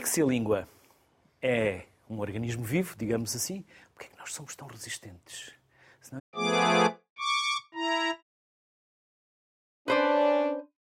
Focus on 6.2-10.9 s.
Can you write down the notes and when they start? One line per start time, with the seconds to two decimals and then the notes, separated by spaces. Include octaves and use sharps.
6.35 F3 A3 B3 G#4 D6
7.19 C#6 D6
7.74 E4 A#5
9.88 C#4 D4 B4 C5 D5